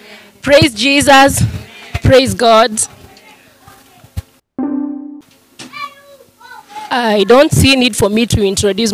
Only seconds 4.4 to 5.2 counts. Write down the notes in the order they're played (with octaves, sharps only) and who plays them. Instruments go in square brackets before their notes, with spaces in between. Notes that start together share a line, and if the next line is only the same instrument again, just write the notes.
[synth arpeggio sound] C4 D4